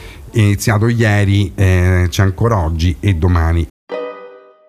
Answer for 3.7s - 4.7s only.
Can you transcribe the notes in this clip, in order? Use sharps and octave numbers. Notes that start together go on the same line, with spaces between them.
G4 B4 D#5